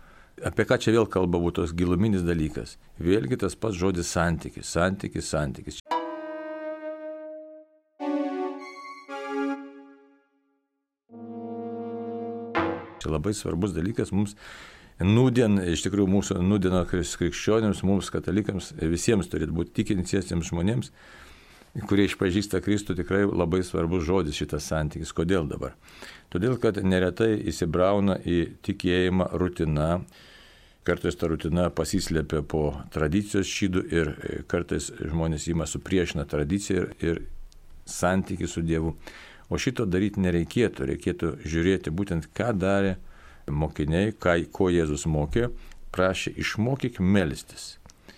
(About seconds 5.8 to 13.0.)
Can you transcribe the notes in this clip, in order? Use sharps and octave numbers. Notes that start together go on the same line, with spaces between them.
E3 D#4 E4 B5
C#4 D4 F#4
C#6 C7 C#7
C#4 G#4 G#5 D6 F6
A2 A#3
F#2 E3 F3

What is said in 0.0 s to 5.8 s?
Apie ką čia vėl kalba būtų tos giluminis dalykas? Vėlgi tas pats žodis santykis, santykis, santykis.